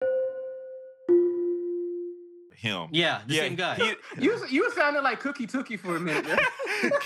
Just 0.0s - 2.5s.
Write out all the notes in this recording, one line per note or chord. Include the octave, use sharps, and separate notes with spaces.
C5
F4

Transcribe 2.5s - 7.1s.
Him. Yeah, the same guy. he- you you sounded like Cookie Tookie for a minute.